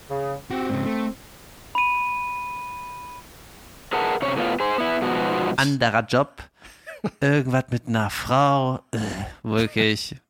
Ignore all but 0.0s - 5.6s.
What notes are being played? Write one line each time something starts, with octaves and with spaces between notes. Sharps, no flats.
C#3
C4 F#4 G4
G#2 C#3
A3
B5 D#7
G#4 A#4 B4 F#5 A5
C3 C#4 C#5
A2 B3 F4
G#4 C5
B3 E4
G#2 B2 F3 B3 F#4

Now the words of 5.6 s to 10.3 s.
Anderer Job. Irgendwas mit einer Frau. Äh, wirklich.